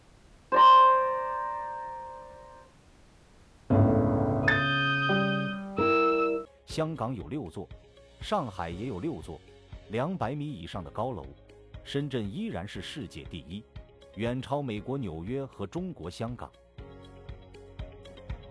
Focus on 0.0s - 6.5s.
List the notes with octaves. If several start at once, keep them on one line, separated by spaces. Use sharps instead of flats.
C5 D5 A#5
G1 C#2 A2 C#3
D#6 G6 A6
G3
E4 A#4 E6